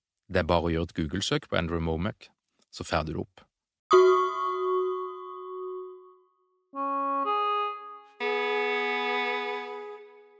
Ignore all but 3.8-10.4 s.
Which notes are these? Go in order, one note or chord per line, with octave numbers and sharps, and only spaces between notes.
F#4 C#6 D#6
C#4
G#4
B3 G#4